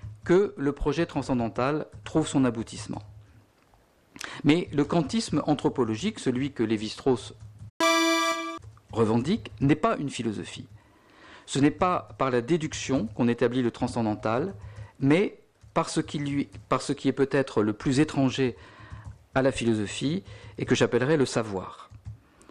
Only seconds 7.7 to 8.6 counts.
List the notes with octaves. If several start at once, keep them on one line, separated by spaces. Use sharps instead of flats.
E4 D6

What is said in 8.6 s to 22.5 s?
revendique, n'est pas une philosophie. Ce n'est pas par la déduction qu'on établit le transcendantal, mais par ce qui, est peut-être le plus étranger à la philosophie et que j'appellerais le savoir.